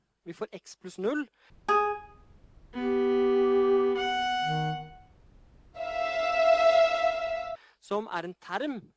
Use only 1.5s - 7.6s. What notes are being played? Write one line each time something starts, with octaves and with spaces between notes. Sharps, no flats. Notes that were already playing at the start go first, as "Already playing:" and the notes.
G#4
B3 G4
F#5
D#3
E5 F5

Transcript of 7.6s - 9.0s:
som er en term